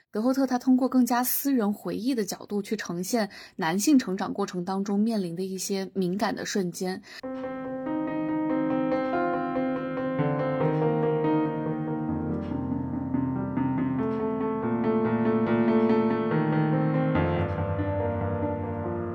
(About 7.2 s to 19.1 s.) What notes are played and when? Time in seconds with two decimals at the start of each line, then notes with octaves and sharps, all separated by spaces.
7.23 C4
7.44 C4
7.65 C4
7.86 D#4
8.07 D#4
8.29 D#4
8.50 C4
8.70 C4
8.92 C4
9.13 F4
9.34 C4
9.55 C4
9.76 C4
9.97 C4
10.19 D3
10.39 C4
10.60 D#3
10.82 A#3
11.03 A#3
11.24 D#4
11.46 D#4
11.66 D#3
11.87 A#3
12.08 F2
12.29 G3
12.51 C3
12.72 C3
12.93 C3
13.14 C3
13.36 G3
13.57 C3
13.78 C3
13.99 A3
14.20 A3
14.41 A3
14.63 A#2
14.84 A3
15.05 A#2
15.25 A3
15.47 A#2
15.68 A3
15.89 A3
16.10 A3
16.31 D#3
16.52 D#3
16.73 C4
16.94 C4
17.15 F2
17.36 G2
17.58 G2
17.79 D4
18.00 A#3
18.21 G2
18.42 D4
18.63 A#3
18.84 F3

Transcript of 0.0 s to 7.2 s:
德霍特他通过更加私人回忆的角度去呈现男性成长过程当中面临的一些敏感的瞬间。